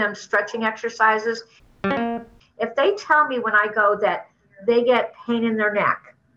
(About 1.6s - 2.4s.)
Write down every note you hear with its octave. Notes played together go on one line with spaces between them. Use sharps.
G3
C#4
A#3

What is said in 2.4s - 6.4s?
if they tell me when I go that they get pain in their neck